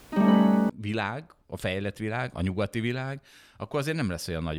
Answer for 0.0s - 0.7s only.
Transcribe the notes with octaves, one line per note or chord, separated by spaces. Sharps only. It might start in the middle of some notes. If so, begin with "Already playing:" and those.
G3 A3 C#4 D#4 B4